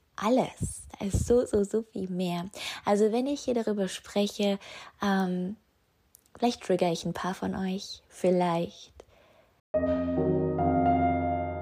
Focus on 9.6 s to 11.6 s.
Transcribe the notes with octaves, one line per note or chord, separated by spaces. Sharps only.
F2 D#5
D#3 F#3
F2 F5
F5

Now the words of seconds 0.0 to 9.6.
alles. Da ist so, so, so viel mehr. Also wenn ich hier darüber spreche, ähm, vielleicht trigger ich ein paar von euch, vielleicht